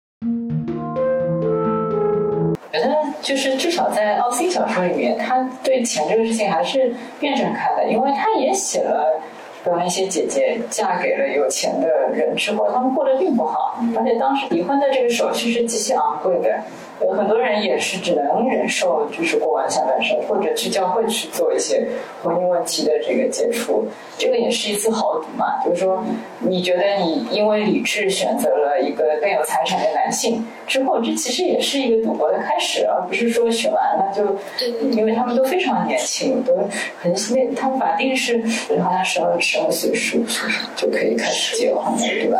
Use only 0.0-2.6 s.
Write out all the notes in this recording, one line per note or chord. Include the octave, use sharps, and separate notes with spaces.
A#3
D#3
F4
C5
E3
A4
A3
G#4
G3
E3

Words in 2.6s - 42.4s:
觉得就是至少在奥斯汀小说里面，他对钱这个事情还是辩证看的，因为他也写了，比方一些姐姐嫁给了有钱的人之后，他们过得并不好，而且当时离婚的这个手续是极其昂贵的。有很多人也是只能忍受，就是过完下半生，或者去教会去做一些婚姻问题的这个解除，这个也是一次豪赌嘛。就是说，你觉得你因为理智选择了一个更有财产的男性之后，这其实也是一个赌博的开始，而不是说选完了就，因为他们都非常年轻，都很那他们法定是好像十二十二岁十五岁就可以开始结婚了，对吧？